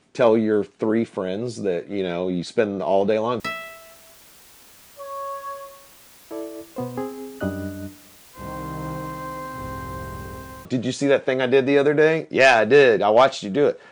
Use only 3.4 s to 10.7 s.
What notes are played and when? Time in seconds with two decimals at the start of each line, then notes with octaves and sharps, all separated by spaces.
3.44 E5
4.97 C#5
6.31 E4 A4 D5
6.76 B2 B3 C5
6.97 C4 G#4
7.41 F#2 G3 D4 D#5 F#6
8.36 C2 D#3 C4 C5
9.53 F1 C2 G#2